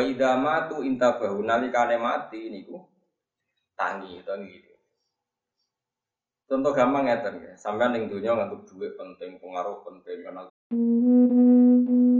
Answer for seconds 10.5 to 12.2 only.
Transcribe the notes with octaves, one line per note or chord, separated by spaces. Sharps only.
A#3
B3
B3
B3